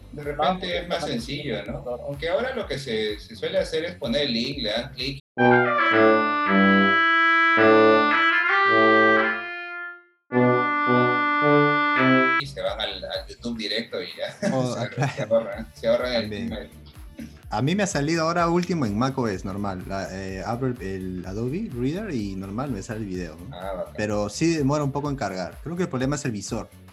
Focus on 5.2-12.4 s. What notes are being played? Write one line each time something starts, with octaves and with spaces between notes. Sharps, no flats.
B2 G5
F5
D5
E4
A2 D4
G2 E4
A2 D4
E4
F4
F4
G4
A2
E4
F4
B2 D4
B2
D3
C3 E4